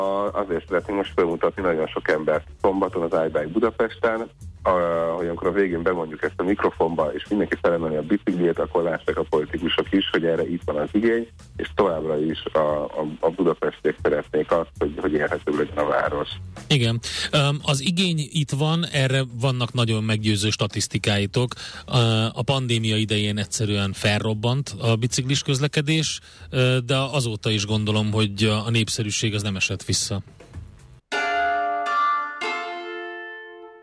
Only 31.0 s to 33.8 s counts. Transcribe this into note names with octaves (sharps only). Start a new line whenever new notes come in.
D4 G#4 F5 D6
D4 D6 F6
F4 A4 E6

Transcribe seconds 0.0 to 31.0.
azért szeretnénk most bemutatni nagyon sok embert szombaton az iBike Budapesten, a, hogy amikor a végén bemondjuk ezt a mikrofonba, és mindenki felemeli a biciklét, akkor lássák a politikusok is, hogy erre itt van az igény, és továbbra is a, a, a budapestiek szeretnék élhető legyen a város. Igen. Az igény itt van, erre vannak nagyon meggyőző statisztikáitok. A pandémia idején egyszerűen felrobbant a biciklis közlekedés, de azóta is gondolom, hogy a népszerűség az nem esett vissza.